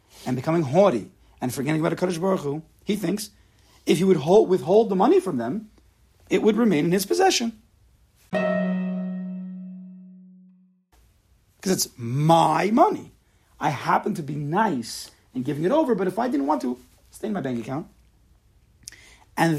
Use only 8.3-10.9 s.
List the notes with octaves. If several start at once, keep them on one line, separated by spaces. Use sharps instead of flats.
F#3 D#5 E5